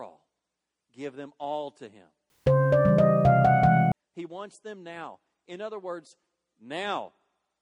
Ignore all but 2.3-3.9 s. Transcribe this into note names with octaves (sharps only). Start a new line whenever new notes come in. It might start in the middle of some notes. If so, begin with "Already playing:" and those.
C#3 C5
D5
E3 G3
D#5
C3 F5
F#5
E3 G#3 F#5